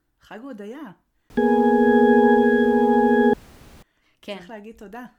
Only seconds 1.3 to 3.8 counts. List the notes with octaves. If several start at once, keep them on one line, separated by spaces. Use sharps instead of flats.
A#3 B3 G#4 G#5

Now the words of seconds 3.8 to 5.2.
כן. צריך להגיד תודה.